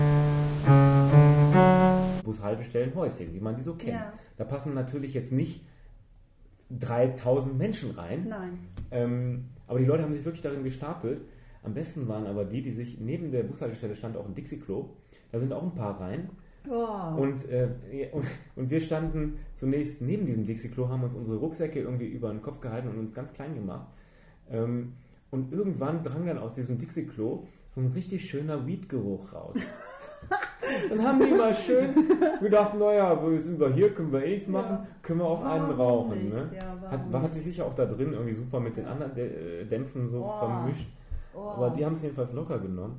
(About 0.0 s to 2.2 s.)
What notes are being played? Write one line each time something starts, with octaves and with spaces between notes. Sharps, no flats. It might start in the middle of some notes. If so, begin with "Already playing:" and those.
Already playing: D3
C#3
D3
F#3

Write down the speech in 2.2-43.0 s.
Bushaltestellenhäuschen, wie man die so kennt. Ja. Da passen natürlich jetzt nicht 3000 Menschen rein, Nein. ähm, aber die Leute haben sich wirklich darin gestapelt. Am besten waren aber die, die sich neben der Bushaltestelle stand auch ein Dixie-Klo. Da sind auch ein paar rein. Oh. Und, äh, und, und wir standen zunächst neben diesem Dixie-Klo, haben uns unsere Rucksäcke irgendwie über den Kopf gehalten und uns ganz klein gemacht. Ähm, und irgendwann drang dann aus diesem Dixie-Klo so ein richtig schöner Weed-Geruch raus. Dann haben die mal schön gedacht, naja, wir sind über hier, können wir eh nichts machen, Ja. können wir auch einen Warum rauchen. nicht? Ne? Ja, hat, war, hat sich sicher auch da drin irgendwie super mit den anderen äh, Dämpfen so Oh. vermischt. Oh. Aber die haben es jedenfalls locker genommen.